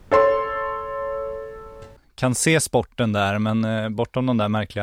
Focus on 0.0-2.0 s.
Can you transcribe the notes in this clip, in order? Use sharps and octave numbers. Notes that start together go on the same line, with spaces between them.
A4 C#5 C6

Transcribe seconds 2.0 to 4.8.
kan se sporten där, men eh, bortom de där märkliga